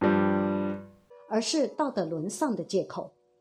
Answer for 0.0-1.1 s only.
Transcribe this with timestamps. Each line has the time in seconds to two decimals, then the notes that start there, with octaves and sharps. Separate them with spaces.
0.01 G2 F3 G3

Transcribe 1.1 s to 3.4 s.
而是道德沦丧的借口。